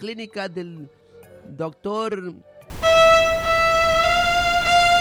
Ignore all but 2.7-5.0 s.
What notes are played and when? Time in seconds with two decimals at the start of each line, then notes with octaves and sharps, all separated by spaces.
2.84 E5
3.44 E5
4.04 F5
4.64 F5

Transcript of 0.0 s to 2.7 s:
clínica del doctor